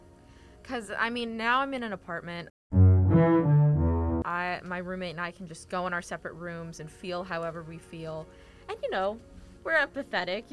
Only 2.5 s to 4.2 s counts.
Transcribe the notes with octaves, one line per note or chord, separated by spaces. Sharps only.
F#2
E3
D3
E2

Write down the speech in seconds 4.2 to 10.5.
I my roommate and I can just go in our separate rooms and feel however we feel, and you know, we're empathetic.